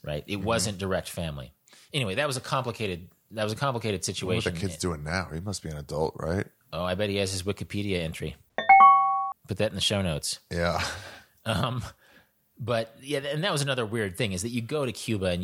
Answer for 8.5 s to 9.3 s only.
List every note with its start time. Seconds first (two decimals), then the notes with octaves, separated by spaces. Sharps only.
8.58 E5
8.69 G5
8.80 C#6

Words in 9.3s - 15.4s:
Put that in the show notes. Yeah. But yeah, and that was another weird thing is that you go to Cuba and